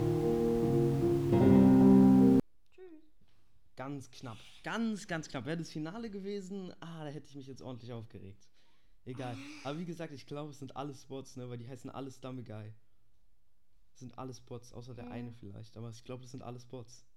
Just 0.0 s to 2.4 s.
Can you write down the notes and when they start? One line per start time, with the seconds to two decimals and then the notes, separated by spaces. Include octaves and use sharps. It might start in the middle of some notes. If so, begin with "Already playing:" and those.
Already playing: A#2 D#3
0.23 A#3
0.63 C#2
1.02 C#2
1.32 A#2
1.41 C3 G3
1.80 G3
2.20 A#3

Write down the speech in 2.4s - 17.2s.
Tschüss. Ganz knapp. Ganz, ganz knapp. Wäre das Finale gewesen, ah, da hätte ich mich jetzt ordentlich aufgeregt. Egal. Aber wie gesagt, ich glaube, es sind alles Bots, ne? Weil die heißen alles Dummy Guy. Das sind alles Bots, außer der Ja. eine vielleicht. Aber ich glaube, das sind alles Bots.